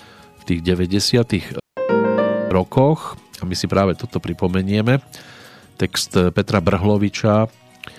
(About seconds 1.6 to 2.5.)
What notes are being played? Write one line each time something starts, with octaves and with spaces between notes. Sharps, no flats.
C5
A2 G3 A#4
C5
D5